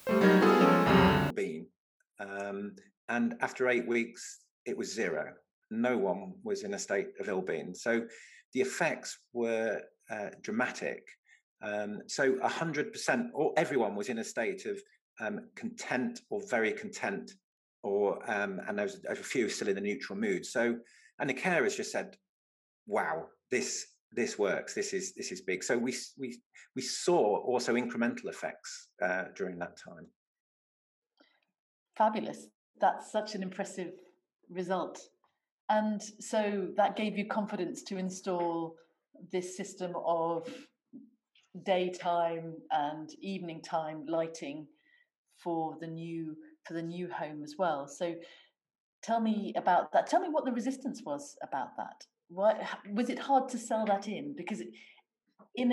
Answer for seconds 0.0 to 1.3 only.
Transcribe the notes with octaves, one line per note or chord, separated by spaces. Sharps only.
G3 A3 C5
F#3 G3 D#4 A#4 G#6
G3 B3 F4 G#4 A4
F3 G#3 C#4 A4
C2 F2 C#3 F#3 G3
D3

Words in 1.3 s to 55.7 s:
being. Um, and after eight weeks, it was zero. No one was in a state of ill being. So the effects were uh, dramatic. Um, so 100%, or everyone was in a state of um, content or very content, or um, and there was a few still in the neutral mood. So, and the carers just said, "Wow, this this works. This is this is big." So we we we saw also incremental effects uh, during that time. Fabulous! That's such an impressive result, and so that gave you confidence to install this system of daytime and evening time lighting for the new for the new home as well. So tell me about that. Tell me what the resistance was about that. What was it hard to sell that in? Because in